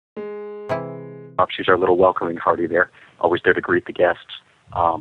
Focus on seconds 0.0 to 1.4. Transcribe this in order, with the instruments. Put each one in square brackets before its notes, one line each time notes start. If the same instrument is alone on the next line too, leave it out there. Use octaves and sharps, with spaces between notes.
[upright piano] G#3
[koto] C3 E3 E4